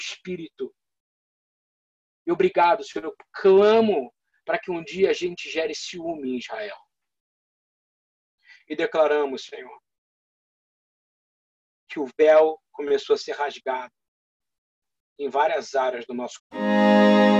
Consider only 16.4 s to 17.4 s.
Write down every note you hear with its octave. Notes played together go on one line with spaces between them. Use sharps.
G#3 C4 D#4 G#4